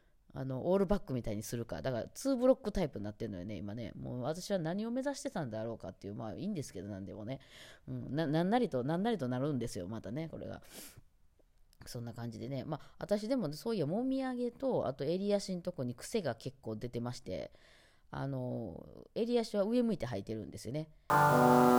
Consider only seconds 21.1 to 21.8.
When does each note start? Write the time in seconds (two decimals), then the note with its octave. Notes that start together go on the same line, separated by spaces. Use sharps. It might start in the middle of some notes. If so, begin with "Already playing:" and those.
Already playing: G2 D3 F3
21.31 B2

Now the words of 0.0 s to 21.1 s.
あの、オールバックみたいにするか。だから、2ブロックタイプになってるのよね、今ね。もう私は何を目指してたんだろうかっていう、まあいいんですけど、なんでもね。うん、ななんなりと、なんなりとなるんですよ、またね、これが。そんな感じでね。まあ、私でもねそういや、もみあげと、あと襟足のとこに癖が結構出てまして、あの、襟足は上向いて履いてるんですよね。